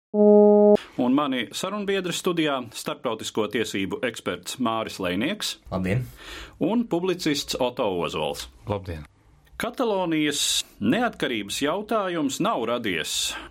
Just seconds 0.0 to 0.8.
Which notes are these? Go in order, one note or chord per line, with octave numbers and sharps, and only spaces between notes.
G#3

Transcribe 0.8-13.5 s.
Un mani sarunbiedri studijā- starptautisko tiesību eksperts Māris Leinieks Labdien! un publicists Oto Ozols. Labdien! Katalonijas neatkarības jautājums nav radies